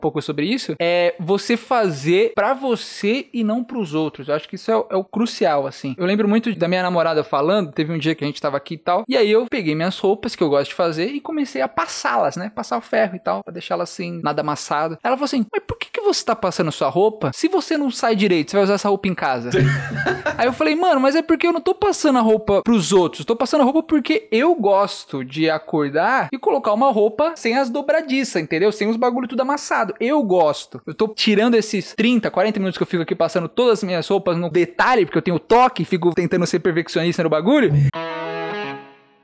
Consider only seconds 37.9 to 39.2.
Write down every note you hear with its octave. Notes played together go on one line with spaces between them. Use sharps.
E3 E4
D#4
G#4
F#3
G#3
C#3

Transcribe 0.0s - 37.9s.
pouco sobre isso, é você fazer pra você e não pros outros. Eu acho que isso é, o- é o crucial, assim. Eu lembro muito da minha namorada falando, teve um dia que a gente tava aqui e tal, e aí eu peguei minhas roupas que eu gosto de fazer e comecei a passá-las, né? Passar o ferro e tal, pra deixar deixar ela assim, nada amassado. Ela falou assim: Mas por que, que você tá passando sua roupa se você não sai direito? Você vai usar essa roupa em casa? Aí eu falei, mano, mas é porque eu não tô passando a roupa pros outros. Tô passando a roupa porque eu gosto de acordar e colocar uma roupa sem as dobradiças, entendeu? Sem os bagulho tudo amassado. Eu gosto. Eu tô tirando esses 30, 40 minutos que eu fico aqui passando todas as minhas roupas no detalhe, porque eu tenho toque, fico tentando ser perfeccionista no bagulho,